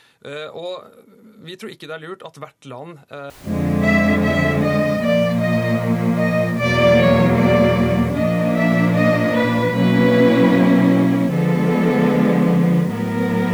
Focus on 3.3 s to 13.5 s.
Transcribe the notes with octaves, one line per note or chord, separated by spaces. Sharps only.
F2 D3 F3 G#3
E5
E5
D#5
A#2 F3 A#3 D5
D#5
D#5
E2 B2 F#3 A#3 D5
C#5
D5
A#2 F3 A#3 D4 D#5
E5
D#5
B4
B2 F#3 A#3 C#4 E4 B4
D3 F3 G#3 B3 A4
A2 F#3 B3 A#4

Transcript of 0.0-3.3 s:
Eh, og Vi tror ikke det er lurt at hvert land